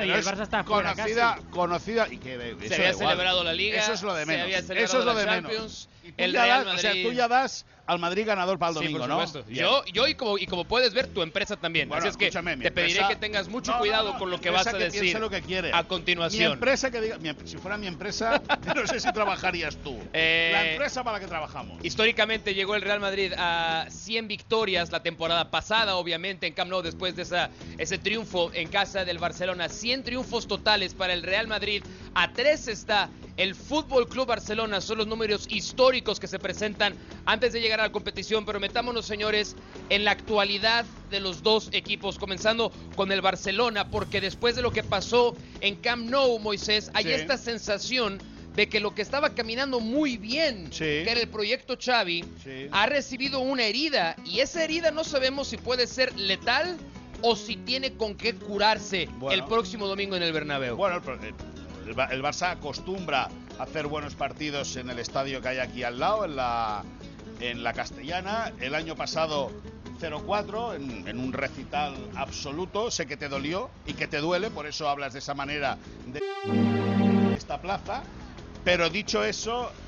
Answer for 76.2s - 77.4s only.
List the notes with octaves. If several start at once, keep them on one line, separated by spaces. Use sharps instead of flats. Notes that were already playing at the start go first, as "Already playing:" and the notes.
Already playing: G4
G#2 G3 A#3